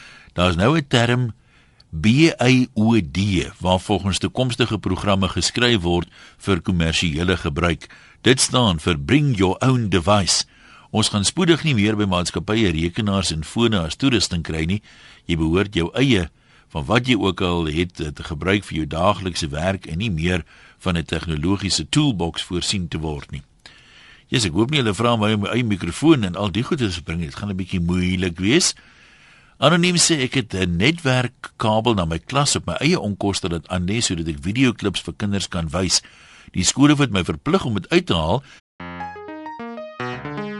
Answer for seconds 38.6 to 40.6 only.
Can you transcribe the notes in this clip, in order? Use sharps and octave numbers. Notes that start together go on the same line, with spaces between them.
F2
G#5
G#4
D#4
A#5
A#3
D#5
B2
C#2
D3
G#3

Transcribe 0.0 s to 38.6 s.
daar's nou 'n term BAOD waar volgens toekomstige programme geskryf word vir kommersiële gebruik. Dit staan vir bring your own device. Ons gaan spoedig nie meer by maatskappye rekenaars en fone as toerusting kry nie. Jy behoort jou eie van wat jy ook al het te gebruik vir jou daaglikse werk en nie meer van 'n tegnologiese toolbox voorsien te word nie. Jesus, ek hoop nie hulle vra my om my eie mikrofoon en al die goeie te bring. Dit gaan 'n bietjie moeilik wees. Anoniem sê ek het 'n netwerkkabel na my klas op my eie onkoste laat aanlê sodat ek videoklips vir kinders kan wys. Die skole het my verplig om dit uit te haal